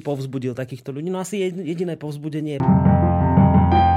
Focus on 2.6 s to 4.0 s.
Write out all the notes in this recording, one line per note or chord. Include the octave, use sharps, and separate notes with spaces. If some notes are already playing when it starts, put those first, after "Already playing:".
Already playing: C3 F3
F2
F2
F3
C3
F2
F2
F3 G5